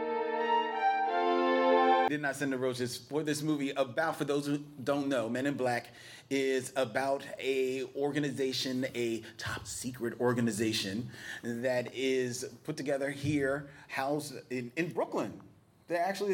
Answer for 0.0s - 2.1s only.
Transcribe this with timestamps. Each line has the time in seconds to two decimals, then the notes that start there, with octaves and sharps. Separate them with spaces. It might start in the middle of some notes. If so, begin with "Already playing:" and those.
Already playing: A#3 D#4 A4
0.38 A#5
0.72 G5
1.07 C4 F4 A4 F5
1.76 G5